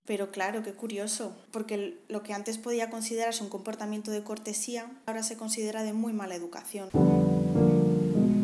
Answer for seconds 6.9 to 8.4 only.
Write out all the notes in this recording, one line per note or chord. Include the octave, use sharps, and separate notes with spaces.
F2 D3 G3 B3
G2 D3 F3 A#3
B2 G#3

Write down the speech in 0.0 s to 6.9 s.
Pero claro, qué curioso porque lo que antes podía considerarse un comportamiento de cortesía, ahora se considera de muy mala educación.